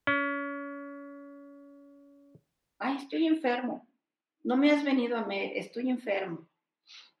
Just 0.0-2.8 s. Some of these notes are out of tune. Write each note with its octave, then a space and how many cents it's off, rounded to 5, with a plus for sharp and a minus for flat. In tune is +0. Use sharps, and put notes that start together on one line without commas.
C#4 +30